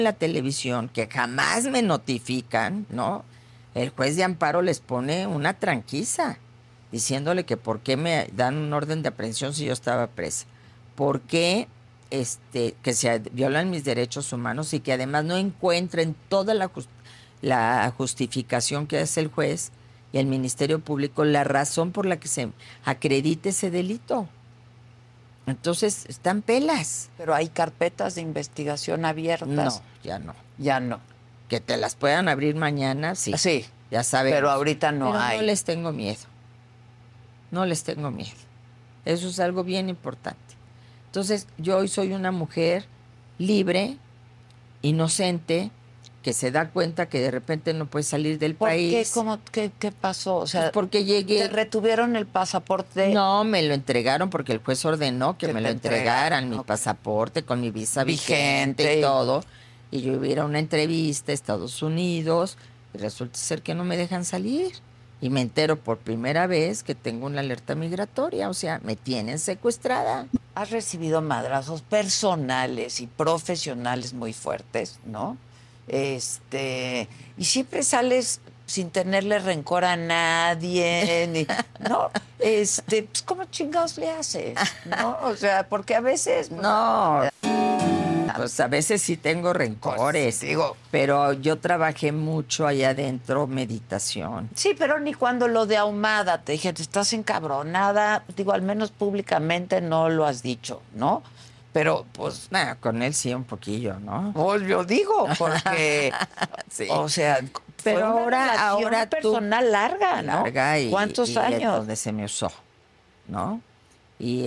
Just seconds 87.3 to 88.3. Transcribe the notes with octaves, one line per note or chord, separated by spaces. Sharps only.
A3 C#4 D4 F#4 G#4 A#5
F#2 D3 E3 A#3 D4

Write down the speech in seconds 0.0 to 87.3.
la televisión, que jamás me notifican, ¿no? El juez de amparo les pone una tranquiza, diciéndole que por qué me dan un orden de aprehensión si yo estaba presa. ¿Por qué este, que se violan mis derechos humanos y que además no encuentren toda la, la justificación que hace el juez y el Ministerio Público la razón por la que se acredite ese delito. Entonces, están pelas. Pero hay carpetas de investigación abiertas. No, ya no. Ya no. Que te las puedan abrir mañana, sí. Sí. Ya sabes. Pero ahorita no Pero hay. No les tengo miedo. No les tengo miedo. Eso es algo bien importante. Entonces, yo hoy soy una mujer libre, inocente, que se da cuenta que de repente no puede salir del ¿Por qué? país. ¿Cómo, qué, qué pasó? O sea, Pues porque llegué. ¿te retuvieron el pasaporte? No, me lo entregaron porque el juez ordenó que Que me lo entregaran, mi pasaporte con mi visa vigente, Vigente. y todo. Y yo iba a ir a una entrevista a Estados Unidos y resulta ser que no me dejan salir. Y me entero por primera vez que tengo una alerta migratoria, o sea, me tienen secuestrada. Has recibido madrazos personales y profesionales muy fuertes, ¿no? Este, y siempre sales sin tenerle rencor a nadie, ni, no, este, pues ¿cómo chingados le haces? ¿No? O sea, porque a veces pues, No,